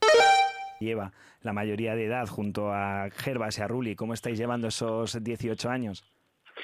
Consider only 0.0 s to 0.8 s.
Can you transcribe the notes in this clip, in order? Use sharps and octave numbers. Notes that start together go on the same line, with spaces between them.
A4
D#5
A#4
G5